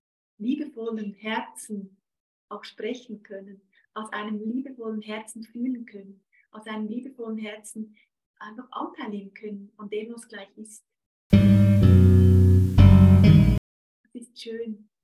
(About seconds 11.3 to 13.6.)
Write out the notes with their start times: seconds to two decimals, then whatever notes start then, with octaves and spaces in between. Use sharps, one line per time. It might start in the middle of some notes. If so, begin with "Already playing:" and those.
11.33 G#2 G3
11.82 F#2 B2
12.77 F#1 F#2 G3
13.24 A2 D#3 G3 G#3
13.36 A#1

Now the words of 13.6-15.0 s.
Es ist schön,